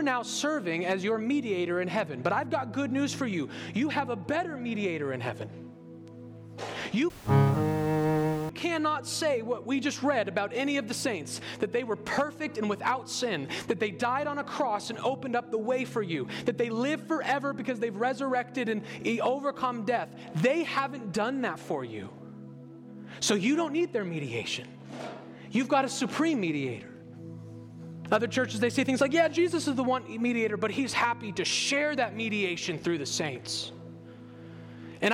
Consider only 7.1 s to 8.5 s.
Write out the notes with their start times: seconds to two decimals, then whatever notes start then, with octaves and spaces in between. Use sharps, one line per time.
7.25 G#2 C#3
7.57 D#3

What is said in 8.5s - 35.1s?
cannot say what we just read about any of the saints that they were perfect and without sin, that they died on a cross and opened up the way for you, that they live forever because they've resurrected and overcome death. They haven't done that for you. So you don't need their mediation. You've got a supreme mediator. Other churches, they say things like, yeah, Jesus is the one mediator, but he's happy to share that mediation through the saints. And